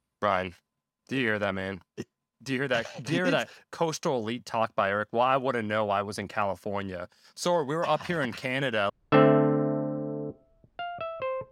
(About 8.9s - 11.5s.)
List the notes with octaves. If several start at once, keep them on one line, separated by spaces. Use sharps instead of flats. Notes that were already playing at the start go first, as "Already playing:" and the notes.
D3 A3 C4 E5
F5
E5
C5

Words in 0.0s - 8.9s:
Ryan, do you hear that, man? Do you hear that? Do you hear that coastal elite talk by Eric? Well, I wouldn't know. I was in California, so we were up here in Canada.